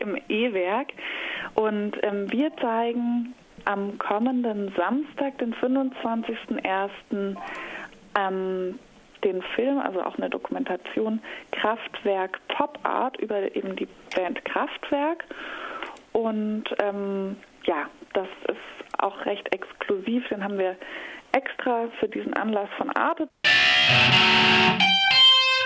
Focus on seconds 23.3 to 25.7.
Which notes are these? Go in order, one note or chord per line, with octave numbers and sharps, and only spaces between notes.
D5 E5
B2 A3
F#3 A3
G5
C5